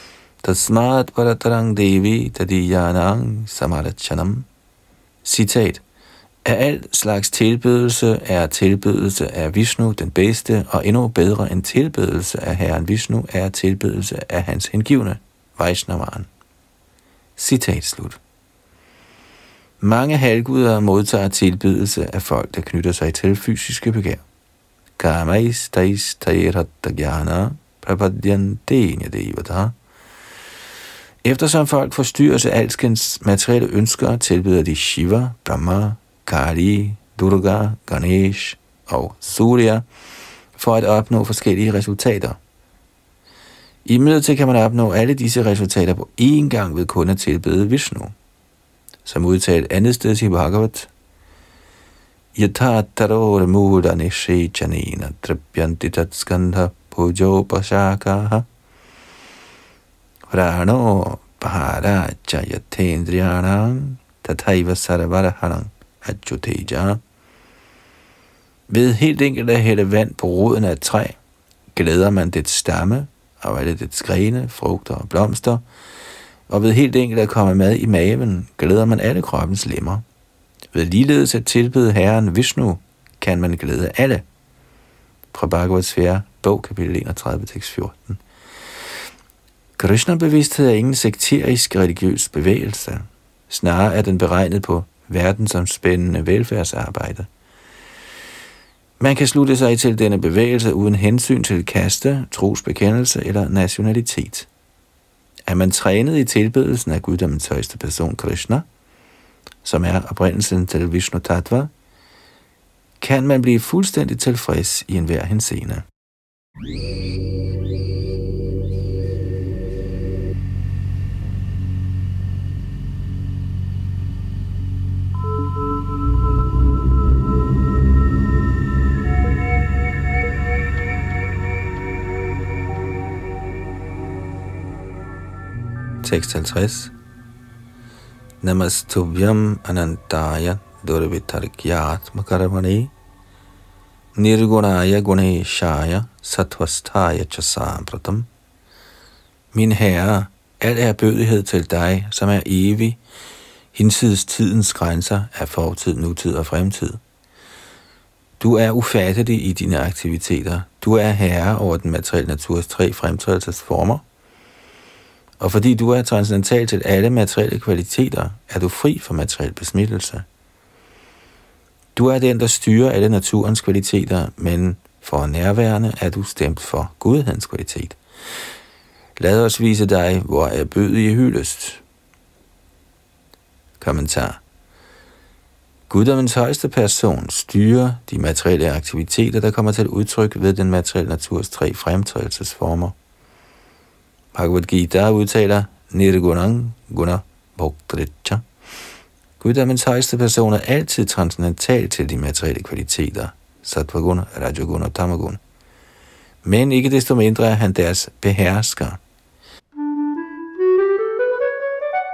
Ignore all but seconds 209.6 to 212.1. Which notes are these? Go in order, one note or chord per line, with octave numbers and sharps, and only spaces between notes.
D4
D4
E4
F#4
G4
A4
B4
B4
C#5
C#5
D5
F#5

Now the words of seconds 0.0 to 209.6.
tasmat paratarang devi tadiyanang samarachanam. Citat. Af al slags tilbedelse er tilbedelse af Vishnu den bedste, og endnu bedre end tilbedelse af Herren Vishnu er tilbedelse af hans hengivne, Vaishnavaren. Citat slut. Mange halvguder modtager tilbedelse af folk, der knytter sig til fysiske begær kamaistaistairattajana prapadyante nyadevata. Eftersom folk forstyrres af alskens materielle ønsker, tilbyder de Shiva, Brahma, Kali, Durga, Ganesh og Surya for at opnå forskellige resultater. I midlertid kan man opnå alle disse resultater på én gang ved kun at tilbede Vishnu. Som udtalt andet sted i Bhagavat Yatha taror mula nishechanina drabhyanti tatskandha pujopashakaha Prano paharacha yathendriyanam tathaiva sarvarahanam ajuteja. Ved helt enkelt at hælde vand på roden af et træ, glæder man dets stamme og alle dets grene, frugter og blomster, og ved helt enkelt at komme med i maven, glæder man alle kroppens lemmer. Ved ligeledes at tilbede Herren Vishnu, kan man glæde alle. Fra Bhagavad Sfære, bog kapitel 31, tekst 14. Krishna-bevidsthed er ingen sekterisk religiøs bevægelse. Snarere er den beregnet på verdensomspændende velfærdsarbejde. Man kan slutte sig til denne bevægelse uden hensyn til kaste, trosbekendelse eller nationalitet. Er man trænet i tilbedelsen af guddommens højeste person Krishna– som er oprindelsen til Vishnu Tattva, kan man blive fuldstændig tilfreds i enhver henseende. Tekst 50 Namastuvyam anantaya durvitargyat makaramani nirgunaya guneshaya satvastaya chasampratam. Min herre, al er bødighed til dig, som er evig, hinsides tidens grænser af fortid, nutid og fremtid. Du er ufattelig i dine aktiviteter. Du er herre over den materielle naturs tre fremtrædelsesformer. Og fordi du er transcendental til alle materielle kvaliteter, er du fri for materiel besmittelse. Du er den, der styrer alle naturens kvaliteter, men for nærværende er du stemt for Gudhedens kvalitet. Lad os vise dig, hvor er bød i hyldest. Kommentar. Guddommens højeste person styrer de materielle aktiviteter, der kommer til udtryk ved den materielle naturs tre fremtrædelsesformer. Bhagavad Gita udtaler Nirgunang Guna Bhoktricha. Guddommens højeste person er altid transcendental til de materielle kvaliteter, Sattvaguna, Rajaguna og Tamaguna. Men ikke desto mindre er han deres behersker.